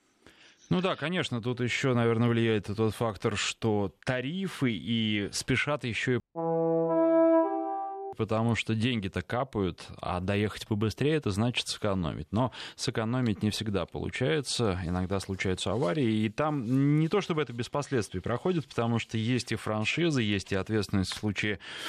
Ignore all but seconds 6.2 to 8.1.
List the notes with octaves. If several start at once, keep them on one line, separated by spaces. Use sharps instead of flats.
E3
E4
G4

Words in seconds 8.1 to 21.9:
потому, что деньги-то капают, а доехать побыстрее это значит сэкономить. Но сэкономить не всегда получается, иногда случаются аварии, и там не то чтобы это без последствий проходит, потому что есть и франшизы, есть и ответственность в случае,